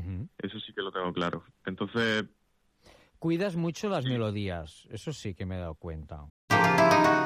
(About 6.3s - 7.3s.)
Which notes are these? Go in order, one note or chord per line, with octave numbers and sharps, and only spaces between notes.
C#3 F3 A#3 G4
F4
E4
D#4
F#4